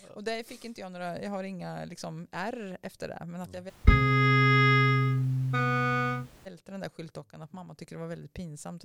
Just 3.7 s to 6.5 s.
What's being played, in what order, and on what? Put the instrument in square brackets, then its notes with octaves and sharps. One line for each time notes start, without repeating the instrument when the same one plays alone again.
[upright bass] C3 [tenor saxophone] G#4
[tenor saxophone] B3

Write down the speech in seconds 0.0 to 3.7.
Ja. Och där fick inte jag några, jag har inga liksom, R efter det. Men att jag Mm.